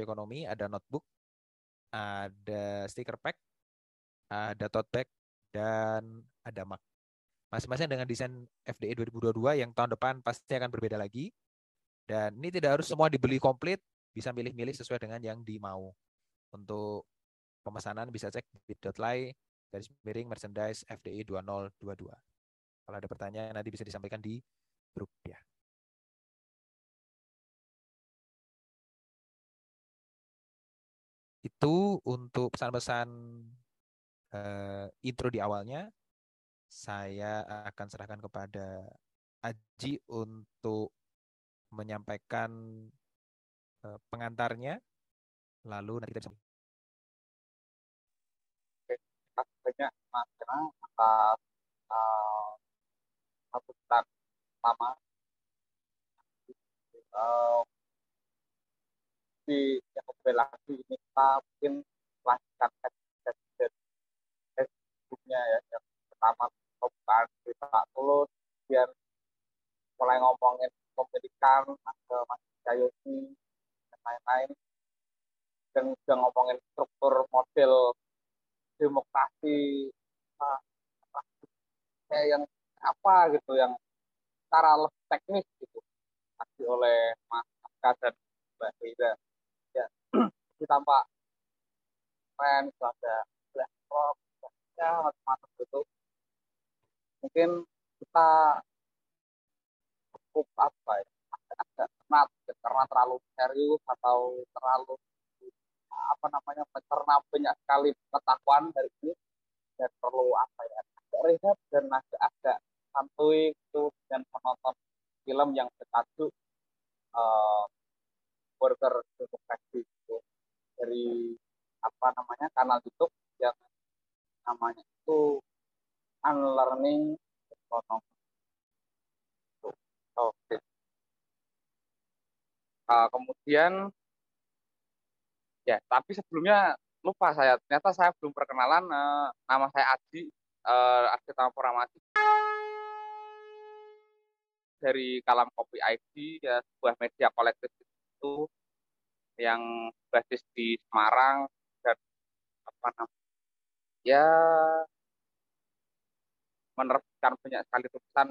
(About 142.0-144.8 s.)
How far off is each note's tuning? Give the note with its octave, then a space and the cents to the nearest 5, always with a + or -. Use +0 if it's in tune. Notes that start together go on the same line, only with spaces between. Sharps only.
G#4 +40